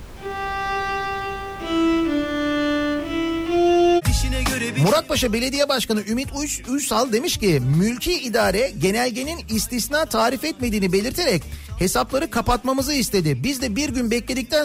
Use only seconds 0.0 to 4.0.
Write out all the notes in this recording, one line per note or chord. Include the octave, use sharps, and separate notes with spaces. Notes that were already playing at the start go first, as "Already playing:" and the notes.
G4
E4
D4
E4
F4